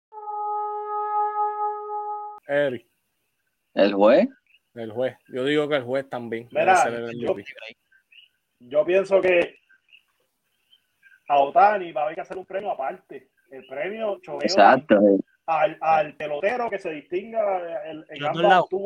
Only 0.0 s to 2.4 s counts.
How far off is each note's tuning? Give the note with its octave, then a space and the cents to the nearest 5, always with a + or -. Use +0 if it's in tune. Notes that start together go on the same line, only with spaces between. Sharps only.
G#4 +15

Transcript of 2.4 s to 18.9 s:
Eric, El juez, el juez. Yo digo que el juez también. Mira, el yo- pienso que a Otani va a haber que hacer un premio aparte. El premio choveo exacto. eh. al, al pelotero que se distinga en, en ambas